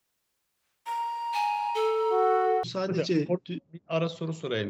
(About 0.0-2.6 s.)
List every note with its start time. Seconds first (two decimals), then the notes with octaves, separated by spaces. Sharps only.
0.86 A#5
1.34 G#5
1.75 A4
2.12 F#4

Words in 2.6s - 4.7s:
sadece... Hocam, bir ara soru sorayım